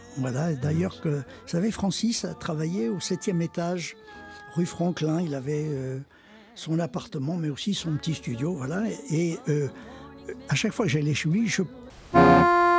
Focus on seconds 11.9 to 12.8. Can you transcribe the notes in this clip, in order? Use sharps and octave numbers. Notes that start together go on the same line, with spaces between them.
E2 C#3 F3 F4